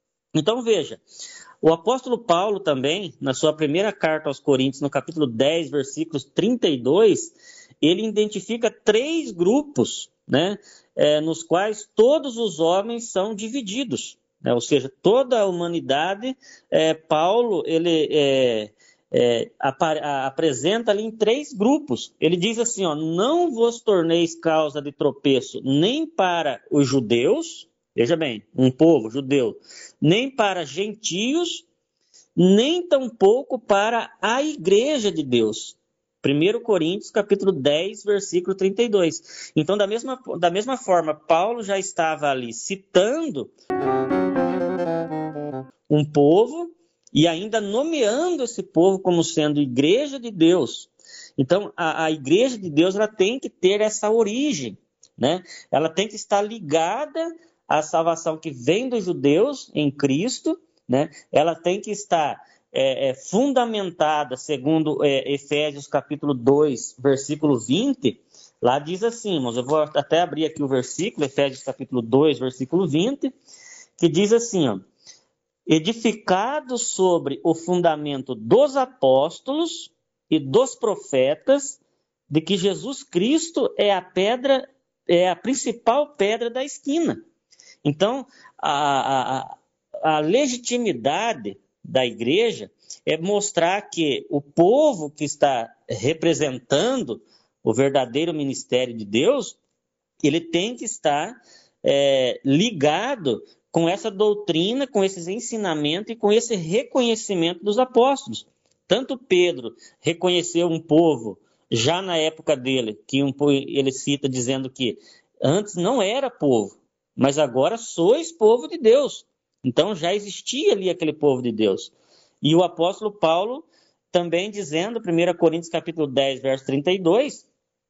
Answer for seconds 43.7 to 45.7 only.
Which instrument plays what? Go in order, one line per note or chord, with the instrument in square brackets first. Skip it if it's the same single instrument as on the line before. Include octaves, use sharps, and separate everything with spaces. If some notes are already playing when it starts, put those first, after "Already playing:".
Already playing: [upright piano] C#4 F#4
[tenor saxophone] C#3
[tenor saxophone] C3 [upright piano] G4
[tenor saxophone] F#3 [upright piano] C#4
[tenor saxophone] F3 [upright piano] C4
[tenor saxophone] F#3
F3
F#3
F3
E3
D#3
D3
C3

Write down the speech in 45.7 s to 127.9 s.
um povo e ainda nomeando esse povo como sendo igreja de Deus. Então, a, a igreja de Deus ela tem que ter essa origem, né? Ela tem que estar ligada à salvação que vem dos judeus em Cristo, né? Ela tem que estar é, é, fundamentada, segundo é, Efésios capítulo 2, versículo 20, lá diz assim, irmãos, eu vou até abrir aqui o versículo, Efésios capítulo 2, versículo 20, que diz assim, ó, edificado sobre o fundamento dos apóstolos e dos profetas de que Jesus Cristo é a pedra, é a principal pedra da esquina. Então, a, a, a legitimidade da igreja é mostrar que o povo que está representando o verdadeiro ministério de Deus, ele tem que estar é, ligado com essa doutrina, com esses ensinamentos e com esse reconhecimento dos apóstolos. Tanto Pedro reconheceu um povo já na época dele, que um, ele cita dizendo que antes não era povo, mas agora sois povo de Deus. Então já existia ali aquele povo de Deus. E o apóstolo Paulo também dizendo, 1 Coríntios capítulo 10, verso 32,